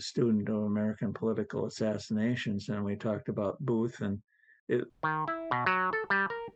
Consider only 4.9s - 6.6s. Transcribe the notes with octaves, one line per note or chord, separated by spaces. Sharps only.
D#3
E4
B2
F#3
A4
G3
A#4